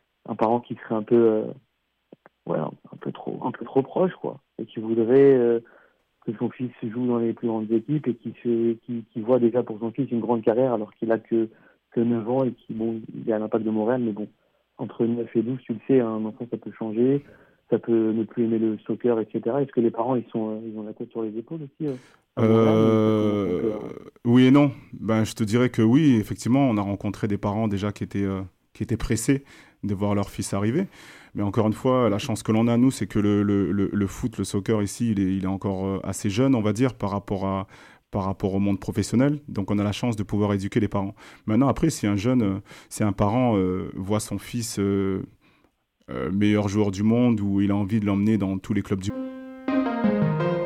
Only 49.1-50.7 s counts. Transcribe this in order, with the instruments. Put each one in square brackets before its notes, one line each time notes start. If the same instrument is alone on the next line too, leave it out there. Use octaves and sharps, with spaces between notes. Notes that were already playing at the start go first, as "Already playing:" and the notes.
Already playing: [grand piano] C4
[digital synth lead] C4 [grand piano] D#5
[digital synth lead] A#3
[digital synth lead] G#3 [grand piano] C5
[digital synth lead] D#3 [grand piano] A#4
[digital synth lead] F3 [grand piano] C5
[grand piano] C5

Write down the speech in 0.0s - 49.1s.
un parent qui serait un peu... ouais, un, peu trop un peu trop proche quoi. Et qui voudrait que son fils joue dans les plus grandes équipes et qui voit déjà pour son fils une grande carrière alors qu'il a que que 9 ans et qui bon il a l'impact de Montréal mais bon entre 9 et 12 tu le sais un enfant ça peut changer ça peut ne plus aimer le soccer etc est-ce que les parents ils sont euh, ils ont la tête sur les épaules aussi euh, Euh, oui et non. Ben, je te dirais que oui, effectivement, on a rencontré des parents déjà qui étaient, qui étaient pressés de voir leur fils arriver. Mais encore une fois, la chance que l'on a, nous, c'est que le, le, le, le foot, le soccer ici, il est, il est encore assez jeune, on va dire, par rapport à par rapport au monde professionnel. Donc on a la chance de pouvoir éduquer les parents. Maintenant, après, si un jeune, euh, si un parent euh, voit son fils euh, meilleur joueur du monde ou il a envie de l'emmener dans tous les clubs du